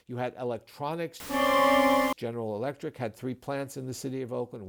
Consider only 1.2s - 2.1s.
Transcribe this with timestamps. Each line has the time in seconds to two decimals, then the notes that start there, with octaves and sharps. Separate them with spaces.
1.31 C4 C#4 D5 C6